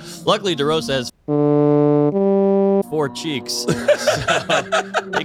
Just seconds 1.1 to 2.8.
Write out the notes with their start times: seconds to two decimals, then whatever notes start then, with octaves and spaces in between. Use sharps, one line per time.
1.29 D3
2.12 G3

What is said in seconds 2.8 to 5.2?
four cheeks, so he